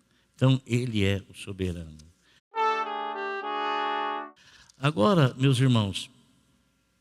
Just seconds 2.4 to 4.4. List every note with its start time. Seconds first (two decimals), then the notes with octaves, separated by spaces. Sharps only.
2.55 A3 D4 G4 A4
2.84 G#4
3.12 G4
3.41 A3 D4 F#4 G#4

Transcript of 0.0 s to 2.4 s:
Então, Ele é o soberano.